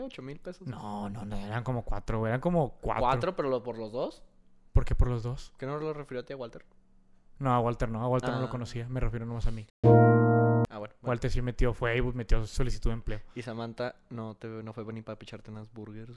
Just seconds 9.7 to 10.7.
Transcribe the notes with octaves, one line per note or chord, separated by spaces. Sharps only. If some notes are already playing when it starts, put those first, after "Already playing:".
A#2 A3 D#4 F4 A#4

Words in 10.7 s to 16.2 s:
Ah, bueno. bueno. Walter sí metió, fue y metió solicitud de empleo. Y Samantha no, te, no fue ni para picharte unas burgers.